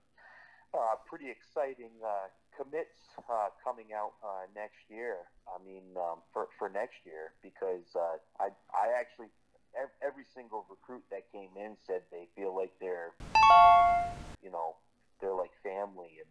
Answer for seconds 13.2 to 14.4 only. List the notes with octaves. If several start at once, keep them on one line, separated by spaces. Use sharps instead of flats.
A5
C#6
F5